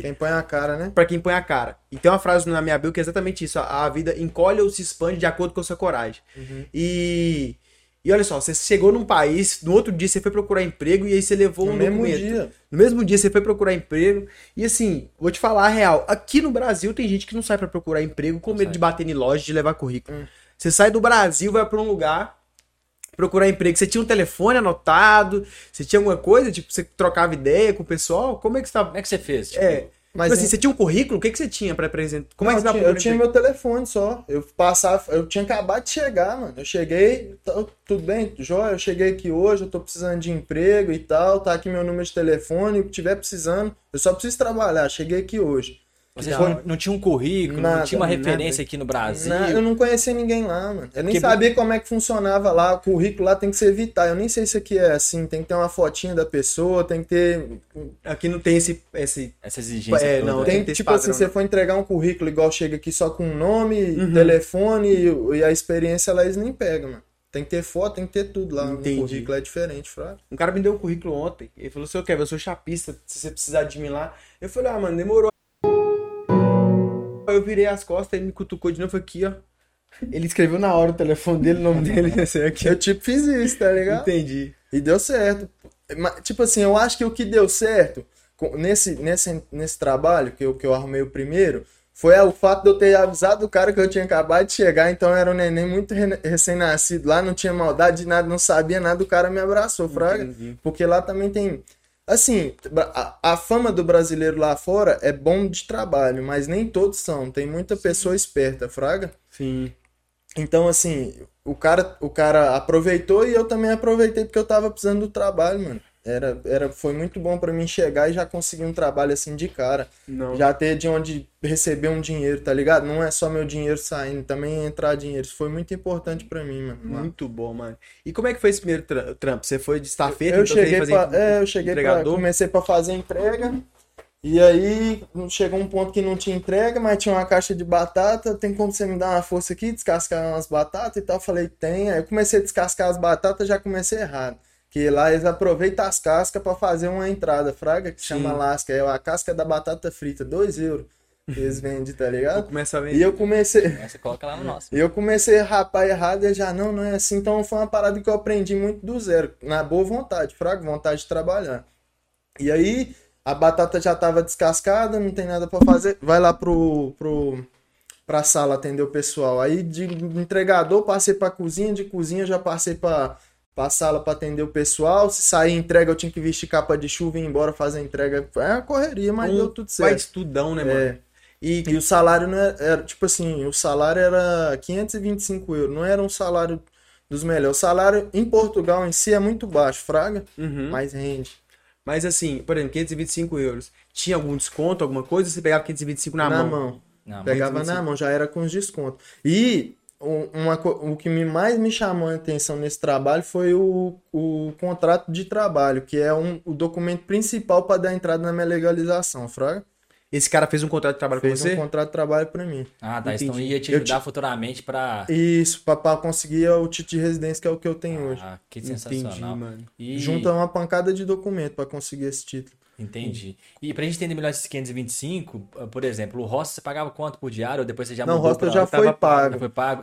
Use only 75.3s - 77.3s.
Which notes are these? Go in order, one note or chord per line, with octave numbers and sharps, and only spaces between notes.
G#4
A#2 F#3 A#3 B4